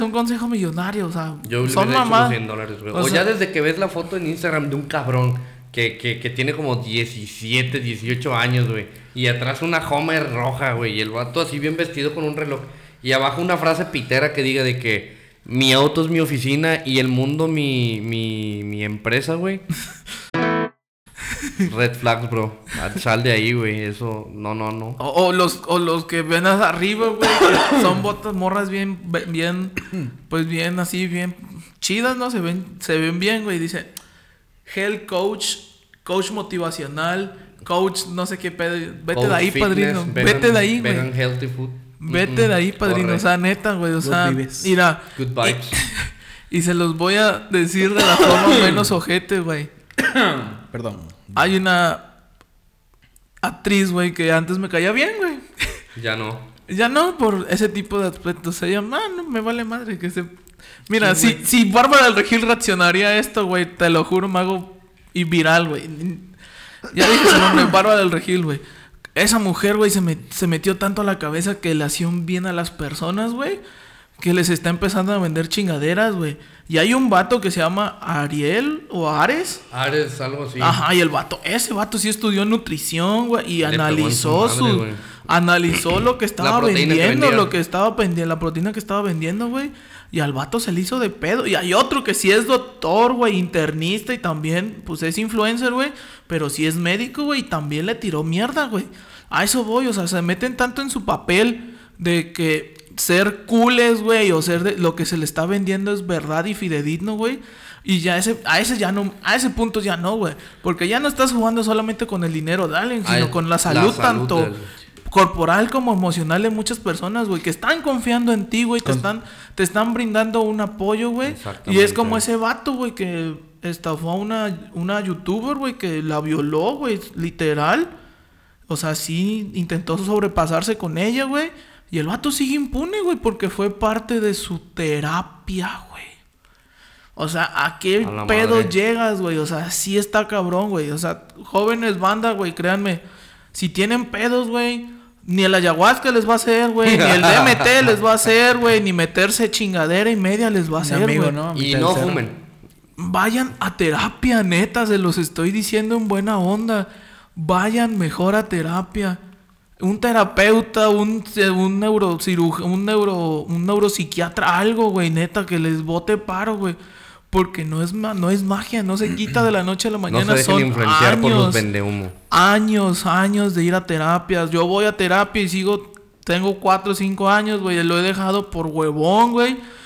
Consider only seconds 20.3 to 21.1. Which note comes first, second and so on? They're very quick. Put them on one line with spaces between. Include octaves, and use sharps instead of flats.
E3 B3 A3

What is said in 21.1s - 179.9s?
Red flags, bro. Sal de ahí, güey. Eso, no, no, no. O, o los, o los que ven hasta arriba, güey, son botas morras bien, bien, pues bien así, bien chidas, ¿no? Se ven, se ven bien, güey. Dice, Health Coach, Coach Motivacional, Coach no sé qué pedo. Vete Coach de ahí, fitness, padrino. Vete de ahí, güey. healthy food. Vete de ahí, padrino. O sea, neta, güey. O sea, mira. Good vibes. Y, y se los voy a decir de la forma menos ojete, güey. Perdón. Hay una actriz, güey, que antes me caía bien, güey. Ya no. Ya no por ese tipo de aspectos. Ella, ah, no me vale madre que se. Mira, Sí, si, si Bárbara del Regil reaccionaría a esto, güey, te lo juro, me hago y viral, güey. Ya dije su nombre, Bárbara del Regil, güey. Esa mujer, güey, se, me- se metió tanto a la cabeza que le hacía un bien a las personas, güey. Que les está empezando a vender chingaderas, güey. Y hay un vato que se llama Ariel o Ares. Ares, algo así. Ajá, y el vato, ese vato sí estudió nutrición, güey, y Le analizó su madre, analizó lo que estaba que vendiendo, lo que estaba vendiendo, la proteína que estaba vendiendo, güey. Y al vato se le hizo de pedo. Y hay otro que sí es doctor, güey, internista y también, pues es influencer, güey. Pero sí es médico, güey, y también le tiró mierda, güey. A eso voy, o sea, se meten tanto en su papel de que ser cooles, güey, o ser de lo que se le está vendiendo es verdad y fidedigno, güey. Y ya ese, a ese ya no, a ese punto ya no, güey. Porque ya no estás jugando solamente con el dinero alguien, sino Ay, con la la salud, salud tanto del- corporal como emocional de muchas personas, güey, que están confiando en ti, güey, te están, te están brindando un apoyo, güey. Y es como ese vato, güey, que estafó a una, una youtuber, güey, que la violó, güey, literal. O sea, sí intentó sobrepasarse con ella, güey. Y el vato sigue impune, güey, porque fue parte de su terapia, güey. O sea, ¿a qué A pedo madre. llegas, güey? O sea, sí está cabrón, güey. O sea, jóvenes banda, güey, créanme. Si tienen pedos, güey, ni el ayahuasca les va a hacer, güey. Ni el DMT les va a hacer, güey. Ni meterse chingadera y media les va a hacer, güey. ¿no? Y no fumen. Vayan a terapia, neta, se los estoy diciendo en buena onda. Vayan mejor a terapia. Un terapeuta, un, un neurocirujano, un, neuro, un neuropsiquiatra, algo, güey, neta, que les bote paro, güey. Porque no es, ma- no es magia, no se quita de la noche a la No mañana. se dejen son influenciar por los años, vendehumo. años, años de ir a terapias. Yo voy a terapia y sigo, tengo 4 o 5 años, güey. Lo he dejado por huevón, güey.